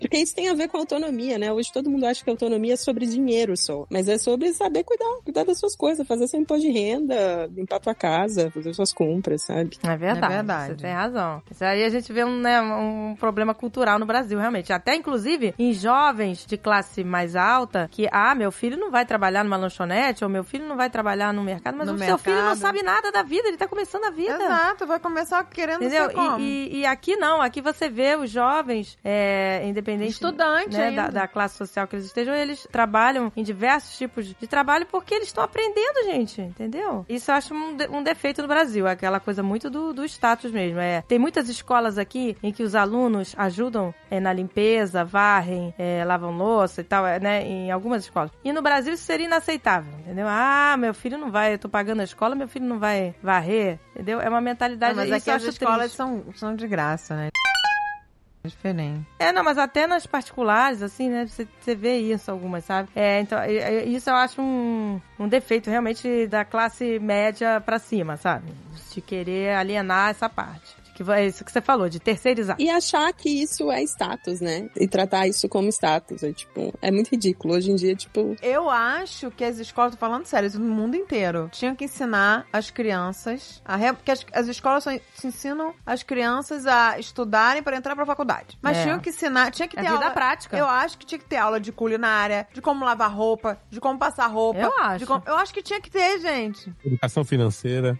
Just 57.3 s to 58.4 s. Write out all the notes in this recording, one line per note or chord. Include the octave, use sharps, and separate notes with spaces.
C6
G5
F#6
G#5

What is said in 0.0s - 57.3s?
Porque isso tem a ver com autonomia, né? Hoje todo mundo acha que autonomia é sobre dinheiro só, mas é sobre saber cuidar, cuidar das suas coisas, fazer seu imposto de renda, limpar tua casa, fazer suas compras, sabe? É verdade. É verdade. Você tem razão. Isso aí a gente vê um, né, um problema cultural no Brasil, realmente. Até, inclusive, em jovens de classe mais alta, que, ah, meu filho não vai trabalhar numa lanchonete, ou meu filho não vai trabalhar no mercado, mas No o seu filho não mercado. sabe nada da vida, ele tá começando a vida. Exato, vai começar querendo Entendeu? ser como. E, e- e aqui não, aqui você vê os jovens, é, independente Estudante né, da, da classe social que eles estejam, eles trabalham em diversos tipos de trabalho porque eles estão aprendendo, gente, entendeu? Isso eu acho um, de- um defeito no Brasil, aquela coisa muito do, do status mesmo. É, tem muitas escolas aqui em que os alunos ajudam é, na limpeza, varrem, é, lavam louça e tal, é, né? Em algumas escolas. E no Brasil isso seria inaceitável, entendeu? Ah, meu filho não vai, eu tô pagando a escola, meu filho não vai varrer, entendeu? É uma mentalidade É, mas aqui as escolas triste. são, são de graça, né?